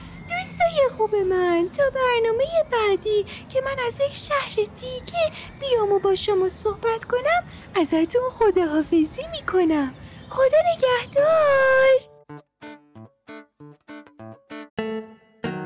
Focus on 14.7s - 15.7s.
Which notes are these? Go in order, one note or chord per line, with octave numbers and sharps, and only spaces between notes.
A3
D#3 F#3 A#3